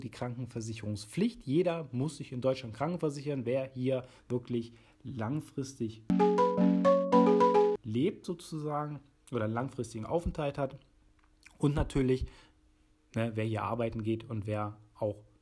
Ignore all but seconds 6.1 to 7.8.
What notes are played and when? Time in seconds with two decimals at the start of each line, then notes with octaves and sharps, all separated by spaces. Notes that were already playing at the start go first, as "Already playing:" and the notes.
Already playing: F#3 A#3 C#4
6.19 G#4 G#5
6.38 B4 B5
6.57 F#3 A#3 C#4
6.85 C#5 C#6
7.12 F#3 A#3 C#4 B4 B5
7.26 G#4 G#5
7.40 B4 B5
7.54 G#4 G#5